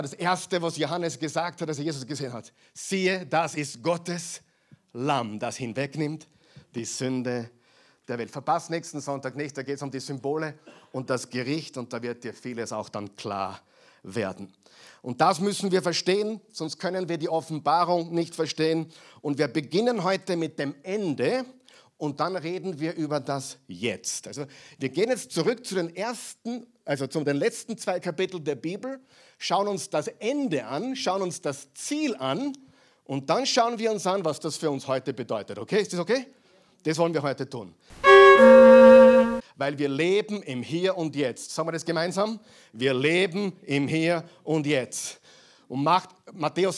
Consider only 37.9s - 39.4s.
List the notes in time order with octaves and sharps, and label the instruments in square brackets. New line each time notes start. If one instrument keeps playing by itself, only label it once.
[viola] G4 C#5
[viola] A#3 [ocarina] C5